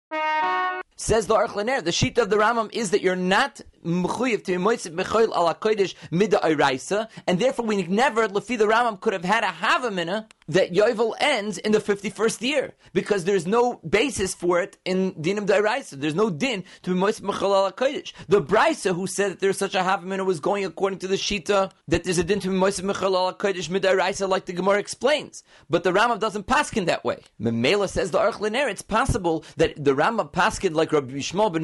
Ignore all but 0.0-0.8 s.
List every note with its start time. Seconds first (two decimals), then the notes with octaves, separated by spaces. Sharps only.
0.12 D#4
0.42 F#4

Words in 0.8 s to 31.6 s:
Says the Aruch LaNer, the sheet of the Rambam is that you're not mechuyev to be moitzim mechol ala kodesh midairaisa, and therefore we never, lefi the Rambam, could have had a havamina that Yovel ends in the 51st year because there's no basis for it in Dinim Dairaisa. There's no din to be Mois ala HaKodesh. The Brisa who said that there's such a Havamina was going according to the Shita that there's a din to be Mois Mechalal HaKodesh Midairaisa like the Gemara explains. But the Rambam doesn't paskin that way. Memela says the Aruch LaNer, it's possible that the Rambam paskin like Rabbi Shmuel ben